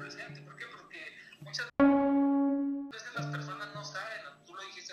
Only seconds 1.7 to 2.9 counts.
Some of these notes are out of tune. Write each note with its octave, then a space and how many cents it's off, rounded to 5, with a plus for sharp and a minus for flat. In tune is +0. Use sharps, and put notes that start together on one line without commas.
C#4 +10